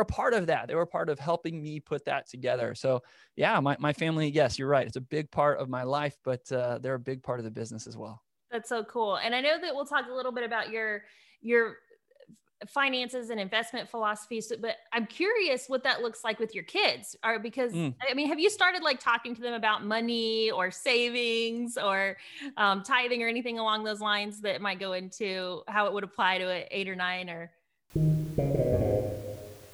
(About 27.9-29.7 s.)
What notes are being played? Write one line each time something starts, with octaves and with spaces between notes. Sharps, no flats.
D#3
C#3
C#3
B2
F#2
G#2